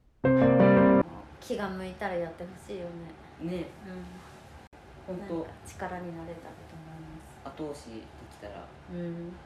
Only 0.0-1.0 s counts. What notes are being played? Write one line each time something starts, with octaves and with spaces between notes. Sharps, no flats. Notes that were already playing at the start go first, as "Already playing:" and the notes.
C3 C5
A#3 D5
G3 D5
C3 C5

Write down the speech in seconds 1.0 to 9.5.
気が向いたらやってほしいよね。ね。うん。本当。力になれたらと思います。後押しできたらうん。